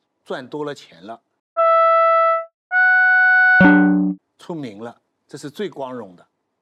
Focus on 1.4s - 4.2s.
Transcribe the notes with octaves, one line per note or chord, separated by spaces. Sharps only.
E5
F#5
F#3 D4